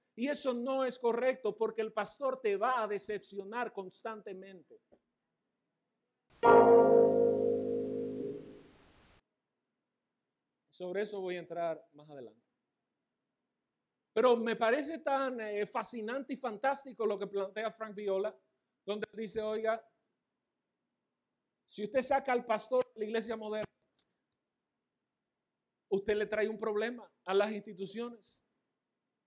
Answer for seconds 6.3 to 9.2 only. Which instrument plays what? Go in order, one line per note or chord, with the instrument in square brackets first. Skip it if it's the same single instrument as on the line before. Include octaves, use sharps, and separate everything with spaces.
[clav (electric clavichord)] G#1 A#3 A#4